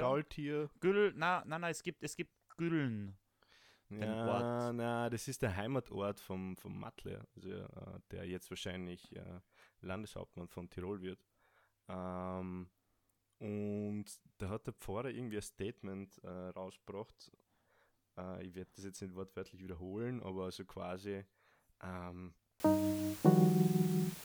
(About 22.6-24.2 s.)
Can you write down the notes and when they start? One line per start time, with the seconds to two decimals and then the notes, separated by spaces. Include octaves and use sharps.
22.64 G2 D#4
23.25 D#3 F3 G3 F#4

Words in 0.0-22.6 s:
Gaultier. Güll, na, na, na, es gibt, es gibt Güllen. Ja, Ort. na, das ist der Heimatort vom, vom Matle, also, äh, der jetzt wahrscheinlich äh, Landeshauptmann von Tirol wird. Ähm, und da hat der Pfarrer irgendwie ein Statement äh, rausgebracht. Äh, ich werde das jetzt nicht wortwörtlich wiederholen, aber so quasi, ähm,